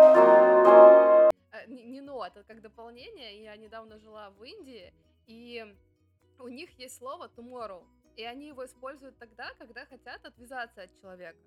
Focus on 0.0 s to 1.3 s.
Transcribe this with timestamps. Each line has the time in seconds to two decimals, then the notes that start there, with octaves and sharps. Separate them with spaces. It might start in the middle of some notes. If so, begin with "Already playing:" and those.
Already playing: C4 D#4 C5 D#5
0.14 F#3 A#3 F4
0.65 A#3 C#4 F4 C5 D#5